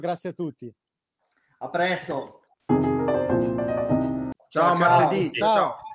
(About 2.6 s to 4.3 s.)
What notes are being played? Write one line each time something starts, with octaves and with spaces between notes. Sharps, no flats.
F2 C3 D#3 G#4
G#4
A#4
D5
C5
C2 A#2 F3 C5
D5
D#5
D5
C2 C3 D#3 D#5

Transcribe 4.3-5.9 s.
Ciao, ciao martedì. Ciao, ciao,